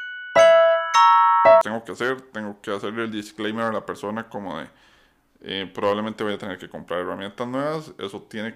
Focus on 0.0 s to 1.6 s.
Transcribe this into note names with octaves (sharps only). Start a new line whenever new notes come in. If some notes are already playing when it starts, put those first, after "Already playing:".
Already playing: F#6 C#7 F#7
E5 B5 E6 G#6 C#7 F#7
A#5 C#6 E6 A#6 C#7
E5